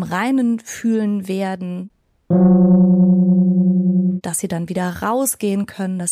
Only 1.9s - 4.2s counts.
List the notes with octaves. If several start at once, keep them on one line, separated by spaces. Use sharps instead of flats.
F3 F#3